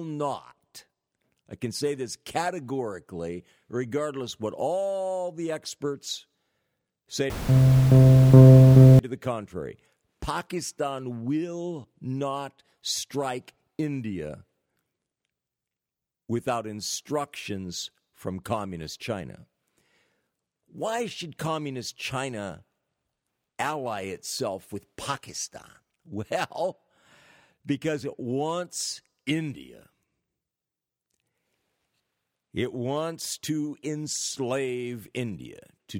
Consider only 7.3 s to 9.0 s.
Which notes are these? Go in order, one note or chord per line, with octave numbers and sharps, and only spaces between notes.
C3
C3
C3
C3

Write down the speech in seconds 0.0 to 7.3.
not, I can say this categorically, regardless what all the experts say